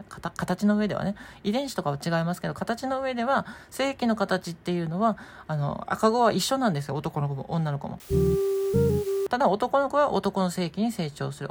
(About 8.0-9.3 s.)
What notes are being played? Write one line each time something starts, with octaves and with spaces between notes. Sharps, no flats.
D#2 C#3 F3 G4
F2 C#3 G3 A#4
G#4
G4